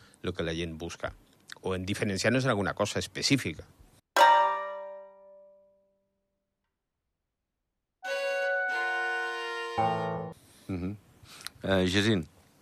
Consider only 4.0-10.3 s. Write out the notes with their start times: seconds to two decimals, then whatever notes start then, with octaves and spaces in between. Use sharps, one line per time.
4.16 G3 D5 A#5
8.05 B4 C#5 F#5
8.68 F4 A#4
9.78 A2 E3 G5